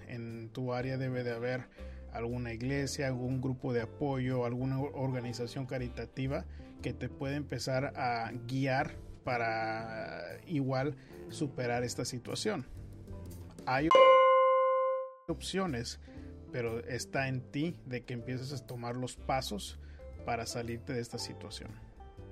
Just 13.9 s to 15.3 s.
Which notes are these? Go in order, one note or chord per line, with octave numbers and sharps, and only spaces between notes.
C5 C6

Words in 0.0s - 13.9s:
En tu área debe de haber alguna iglesia, algún grupo de apoyo, alguna organización caritativa que te pueda empezar a guiar para igual superar esta situación. Hay